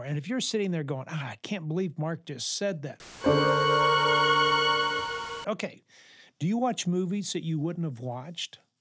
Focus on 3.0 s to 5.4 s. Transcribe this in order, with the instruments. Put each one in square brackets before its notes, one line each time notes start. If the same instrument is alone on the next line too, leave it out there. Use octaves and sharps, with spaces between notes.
[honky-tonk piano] D3 D4 C5 [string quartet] A#4 C#6 F#6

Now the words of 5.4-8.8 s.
Okay. Do you watch movies that you wouldn't have watched?